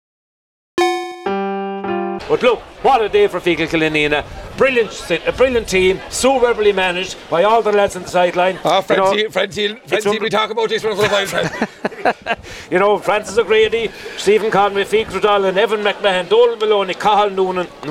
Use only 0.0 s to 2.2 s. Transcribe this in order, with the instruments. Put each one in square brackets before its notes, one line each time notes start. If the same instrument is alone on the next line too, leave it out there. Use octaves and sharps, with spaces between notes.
[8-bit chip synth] F4 F#5
[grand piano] G3
G3 F4